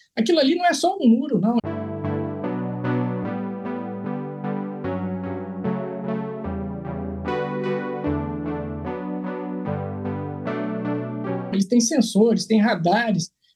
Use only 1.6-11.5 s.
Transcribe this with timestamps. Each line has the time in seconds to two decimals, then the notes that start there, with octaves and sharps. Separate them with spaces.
1.64 G2 D3 A3 E4
2.04 G2 D3 A3 E4
2.43 B2 F#3 B3 D4
2.84 B2 F#3 B3 D4
3.23 A2 G3 B3
3.63 A2 G3 B3
4.04 D3 G3 B3
4.44 D3 G3 B3
4.84 G2 F#3 C#4
5.23 G2 F#3 C#4
5.64 C#3 F#3 A3
6.04 C#3 F#3 A3
6.44 E2 C#3 G3
6.85 E2 C#3 G3
7.25 D3 G3 B3 F#4 B4
7.64 D3 G3 B3 F#4 B4
8.04 E2 D3 A3 D4
8.44 E2 D3 A3 D4
8.85 F#3 B3 D4
9.24 F#3 B3 D4
9.65 G2 D3 G3 B3
10.05 G2 D3 G3 B3
10.45 B2 F#3 A3 D4
10.84 B2 F#3 A3 D4
11.24 B2 F#3 C#4 G4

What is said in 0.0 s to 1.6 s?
Aquilo ali não é só um muro, não.